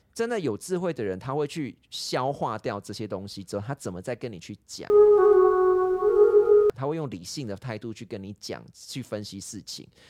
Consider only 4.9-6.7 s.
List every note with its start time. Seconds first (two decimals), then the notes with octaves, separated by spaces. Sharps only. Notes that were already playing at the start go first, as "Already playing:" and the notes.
Already playing: G#4
5.18 F#4
5.25 G#4
5.33 F#4
6.01 G#4
6.08 A#4
6.16 G#4
6.23 A#4
6.30 G#4
6.39 A#4
6.45 G#4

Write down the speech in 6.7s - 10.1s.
他会用理性的态度去跟你讲，去分析事情。